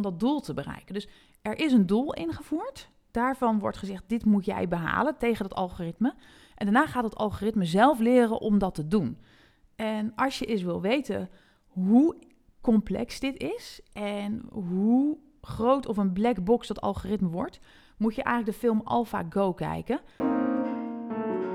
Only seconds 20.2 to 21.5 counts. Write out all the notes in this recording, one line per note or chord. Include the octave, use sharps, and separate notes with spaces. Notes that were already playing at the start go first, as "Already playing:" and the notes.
Already playing: A#3 C4 C#4 D#4
A3
F#3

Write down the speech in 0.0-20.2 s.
dat doel te bereiken. Dus er is een doel ingevoerd. Daarvan wordt gezegd: dit moet jij behalen tegen het algoritme. En daarna gaat het algoritme zelf leren om dat te doen. En als je eens wil weten hoe complex dit is en hoe groot of een black box dat algoritme wordt, moet je eigenlijk de film AlphaGo kijken.